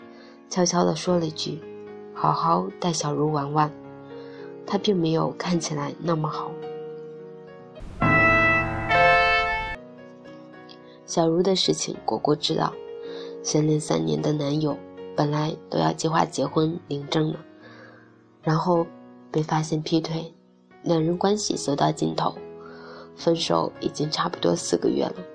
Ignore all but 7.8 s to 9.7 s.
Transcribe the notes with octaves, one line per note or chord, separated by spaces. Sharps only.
D#2 A2 E5
A4 C5 F5